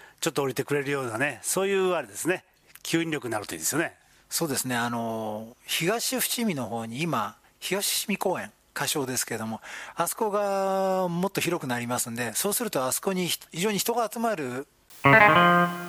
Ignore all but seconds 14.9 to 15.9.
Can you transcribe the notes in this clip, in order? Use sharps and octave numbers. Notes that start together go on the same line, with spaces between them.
C#3
A3
G#3
D#3
F3